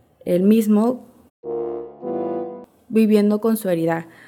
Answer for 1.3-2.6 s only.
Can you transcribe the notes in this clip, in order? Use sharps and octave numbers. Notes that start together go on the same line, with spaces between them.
D2 F4 A#4
A2 E3 G3 B3 F4